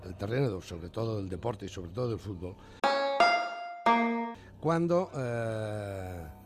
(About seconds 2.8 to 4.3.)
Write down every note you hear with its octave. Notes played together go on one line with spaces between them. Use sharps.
C#4
F5
A#3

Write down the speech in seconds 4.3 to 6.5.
cuando eh,